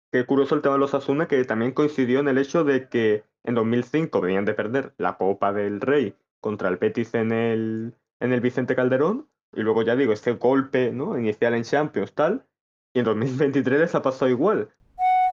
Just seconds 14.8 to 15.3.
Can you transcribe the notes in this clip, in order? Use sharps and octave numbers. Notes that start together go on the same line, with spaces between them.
F#5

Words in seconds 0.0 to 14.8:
Qué curioso el tema de los Asuna que también coincidió en el hecho de que en 2005 venían de perder la Copa del Rey contra el Betis en el, en el Vicente Calderón. Y luego ya digo, este golpe ¿no? inicial en Champions, tal. Y en 2023 les ha pasado igual.